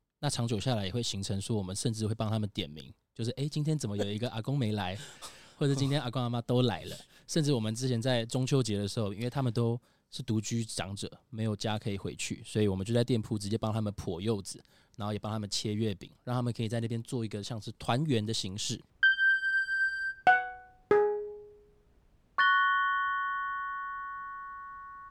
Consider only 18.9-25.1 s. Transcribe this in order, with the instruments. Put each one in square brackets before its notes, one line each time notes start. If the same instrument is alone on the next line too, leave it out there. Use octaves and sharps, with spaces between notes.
[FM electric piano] G6
[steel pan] F#5
G#4
[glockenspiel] C#6 F#6 A6 A#6 G7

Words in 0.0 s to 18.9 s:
那长久下来也会形成说，我们甚至会帮他们点名，就是诶，今天怎么有一个阿公没来，或者今天阿公阿妈都来了。甚至我们之前在中秋节的时候，因为他们都是独居长者，没有家可以回去，所以我们就在店铺直接帮他们破柚子，然后也帮他们切月饼，让他们可以在那边做一个像是团圆的形式。